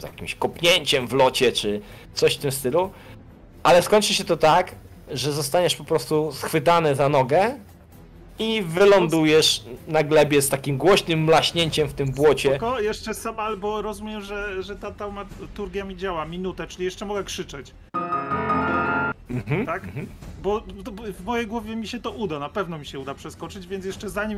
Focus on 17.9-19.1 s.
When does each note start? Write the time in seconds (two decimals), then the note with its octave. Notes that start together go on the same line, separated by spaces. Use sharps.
17.94 F3 D#6
18.12 C#3 D#6
18.30 F1 D#6
18.49 F2 D#6
18.61 F6
18.67 F3
18.74 D#6
18.85 C#3 F6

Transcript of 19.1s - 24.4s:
Mhm. Tak? Bo to, bo w mojej głowie mi się to uda, na pewno mi się uda przeskoczyć, więc jeszcze zanim